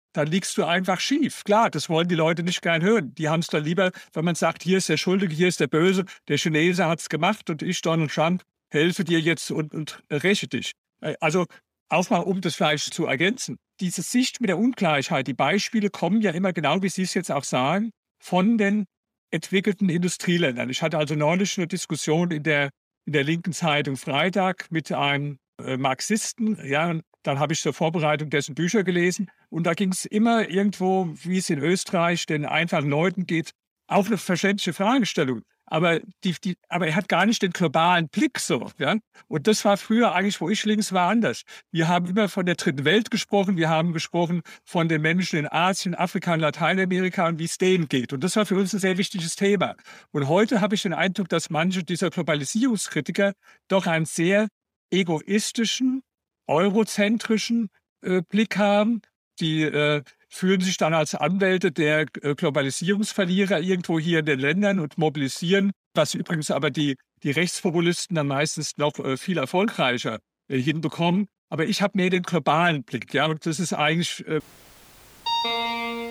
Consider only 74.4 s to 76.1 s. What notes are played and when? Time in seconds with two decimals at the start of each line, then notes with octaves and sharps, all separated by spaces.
75.26 A#5
75.44 A#3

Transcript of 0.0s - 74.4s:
Dann liegst du einfach schief. Klar, das wollen die Leute nicht gern hören. Die haben es dann lieber, wenn man sagt, hier ist der Schuldige, hier ist der Böse, der Chinese hat es gemacht und ich, Donald Trump, helfe dir jetzt und, und räche dich. Äh, also auch mal, um das vielleicht zu ergänzen. Diese Sicht mit der Ungleichheit, die Beispiele kommen ja immer genau, wie Sie es jetzt auch sagen, von den entwickelten Industrieländern. Ich hatte also neulich eine Diskussion in der, in der linken Zeitung Freitag mit einem äh, Marxisten, ja, und dann habe ich zur Vorbereitung dessen Bücher gelesen und da ging es immer irgendwo, wie es in Österreich den einfachen Leuten geht, auch eine verständliche Fragestellung aber, die, die, aber er hat gar nicht den globalen Blick so. Ja? Und das war früher eigentlich, wo ich links war, anders. Wir haben immer von der dritten Welt gesprochen, wir haben gesprochen von den Menschen in Asien, Afrika und Lateinamerika und wie es denen geht. Und das war für uns ein sehr wichtiges Thema. Und heute habe ich den Eindruck, dass manche dieser Globalisierungskritiker doch einen sehr egoistischen, eurozentrischen äh, Blick haben, die äh, fühlen sich dann als Anwälte der äh, Globalisierungsverlierer irgendwo hier in den Ländern und mobilisieren, was übrigens aber die, die Rechtspopulisten dann meistens noch äh, viel erfolgreicher äh, hinbekommen. Aber ich habe mehr den globalen Blick, ja, und das ist eigentlich,